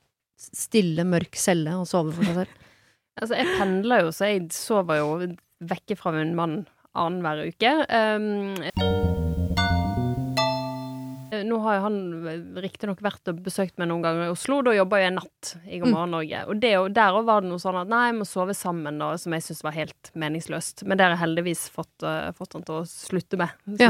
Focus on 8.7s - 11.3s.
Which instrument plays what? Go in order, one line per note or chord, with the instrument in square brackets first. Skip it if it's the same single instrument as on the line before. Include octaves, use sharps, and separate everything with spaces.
[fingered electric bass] F#2 [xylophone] A#4 D5 F#5 A#5
[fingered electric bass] G2
F2
E2
F2
F2
[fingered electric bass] F#2 [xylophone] F5 A#5 D6 F#6
[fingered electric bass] F2
G2
B2
C3
[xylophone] E5 A5 D6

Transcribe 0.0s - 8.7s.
stille, mørk celle og sove for seg selv. Altså, jeg pendler jo, så jeg sover jo vekke fra min mann annenhver uke. Um,